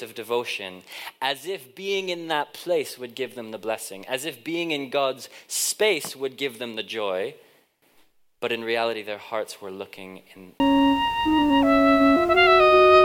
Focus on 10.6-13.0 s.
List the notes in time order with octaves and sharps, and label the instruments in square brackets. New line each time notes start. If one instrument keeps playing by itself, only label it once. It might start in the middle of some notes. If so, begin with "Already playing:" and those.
Already playing: [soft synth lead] C#4 [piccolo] A#5
[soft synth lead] D#4
D4
C#4
[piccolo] E5
[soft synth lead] C#4
F4
[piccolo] E5
[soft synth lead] F#4 [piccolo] F5
[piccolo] E5
D#5
[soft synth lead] F#4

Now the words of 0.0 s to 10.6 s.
of devotion, as if being in that place would give them the blessing, as if being in God's space would give them the joy. But in reality, their hearts were looking in